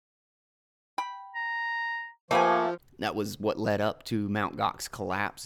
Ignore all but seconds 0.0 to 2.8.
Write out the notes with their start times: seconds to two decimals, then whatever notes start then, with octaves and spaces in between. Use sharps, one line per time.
0.98 G5 B5
1.35 A#5
2.31 F3 A3 A#3 G4 B4 G#5 C#6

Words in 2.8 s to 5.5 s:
that was what led up to Mt. Gox collapse.